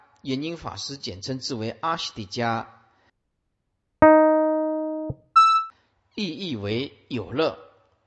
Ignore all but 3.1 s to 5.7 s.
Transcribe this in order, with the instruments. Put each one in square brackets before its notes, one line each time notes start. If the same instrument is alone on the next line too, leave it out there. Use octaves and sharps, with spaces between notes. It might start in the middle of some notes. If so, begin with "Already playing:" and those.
[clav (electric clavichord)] D#4
[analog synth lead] E6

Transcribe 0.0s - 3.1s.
延宁法师简称之为阿西底迦，